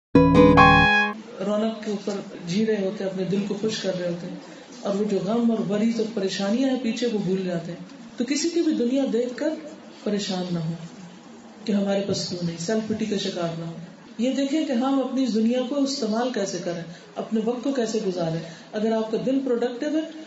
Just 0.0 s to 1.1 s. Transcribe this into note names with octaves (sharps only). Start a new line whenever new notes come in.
D1 E3 C#4 B4
G#3 D4 B4
G#3 G5 G#5 C6 C#6